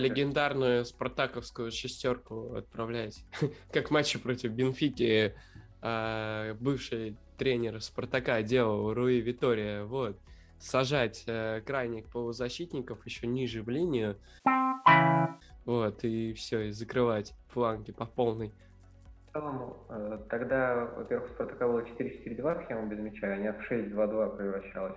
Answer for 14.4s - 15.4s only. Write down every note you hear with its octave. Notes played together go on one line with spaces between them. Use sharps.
C4
C#3 E3 B5